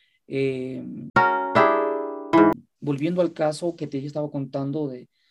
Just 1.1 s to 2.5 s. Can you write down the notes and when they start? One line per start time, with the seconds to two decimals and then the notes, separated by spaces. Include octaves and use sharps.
1.16 C#4 F#4 A#4
1.55 D4 E4 G4 G#4
2.33 G#2 E3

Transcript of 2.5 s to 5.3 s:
volviendo al caso que te estaba contando de,